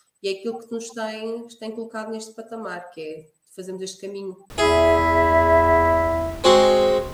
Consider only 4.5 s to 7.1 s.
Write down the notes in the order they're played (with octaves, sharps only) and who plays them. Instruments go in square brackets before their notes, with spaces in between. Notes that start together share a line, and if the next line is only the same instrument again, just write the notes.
[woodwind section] E2 E4 E5 [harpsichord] G#4
[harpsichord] G#3 C4 F#4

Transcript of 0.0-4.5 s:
e é aquilo que nos tem, tem colocado neste patamar, que é fazermos este caminho